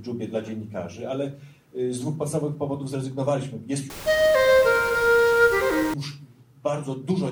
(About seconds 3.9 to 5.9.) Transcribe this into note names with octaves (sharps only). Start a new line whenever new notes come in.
D#5
C5
A#4
A#4
G4
C5
D#4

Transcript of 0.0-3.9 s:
Dżubie dla dziennikarzy, ale z dwóch podstawowych powodów zrezygnowaliśmy. Jest